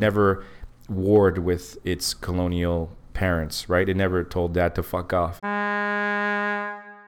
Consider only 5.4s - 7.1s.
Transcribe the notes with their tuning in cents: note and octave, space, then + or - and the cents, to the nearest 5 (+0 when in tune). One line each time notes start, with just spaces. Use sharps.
G#3 -15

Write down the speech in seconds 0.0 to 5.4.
never warred with its colonial parents, right? It never told dad to fuck off.